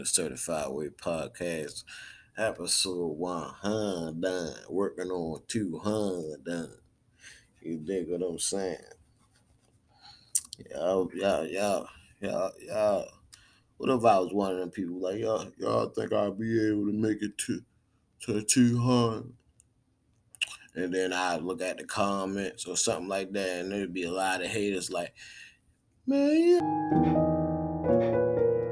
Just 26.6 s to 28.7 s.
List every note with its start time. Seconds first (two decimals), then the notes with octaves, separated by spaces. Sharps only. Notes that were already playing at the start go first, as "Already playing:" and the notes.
Already playing: G#2 D#3 G5 G#5
26.91 E2 D#3 G5
27.15 D#5
27.84 B4
27.88 A#2 C#5
28.13 B4
28.37 A#4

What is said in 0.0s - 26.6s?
the certified way podcast. Episode 100 done working on 200 done you dig what i'm saying y'all y'all y'all y'all y'all what if I was one of them people like y'all y'all think I'll be able to make it to to two hundred? And then I look at the comments or something like that, and there'd be a lot of haters like, man, you